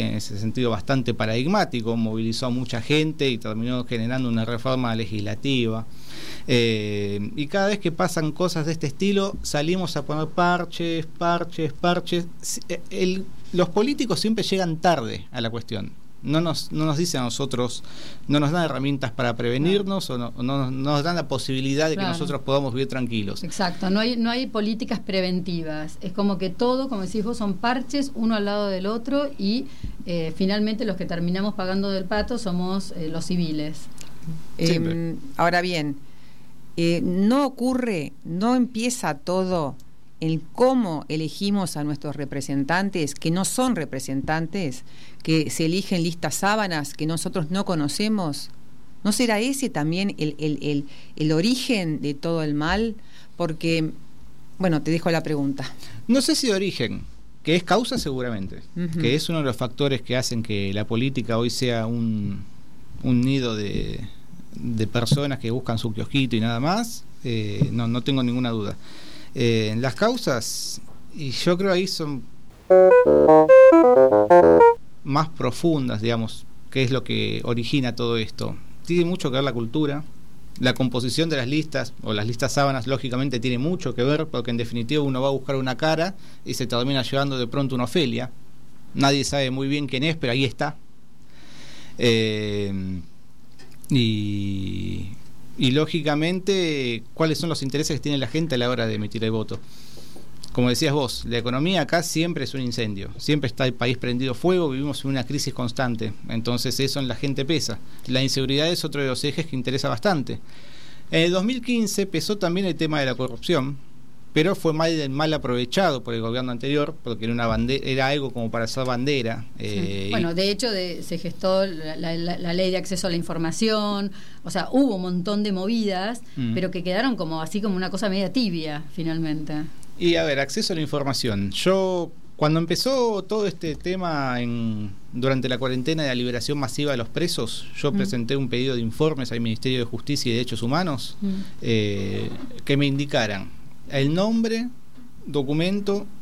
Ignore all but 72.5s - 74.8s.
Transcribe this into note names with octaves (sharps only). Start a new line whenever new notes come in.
F#3
B4
D2
D#3
C5
E4
B3
C3
G#2
F3
E2
A#4